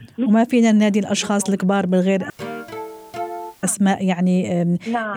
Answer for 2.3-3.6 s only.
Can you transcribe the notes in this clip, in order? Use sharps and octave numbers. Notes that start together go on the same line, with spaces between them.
D#3 G3 A#3
E4 A4
F4 A4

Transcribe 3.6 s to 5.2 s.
أسماء يعني نعم.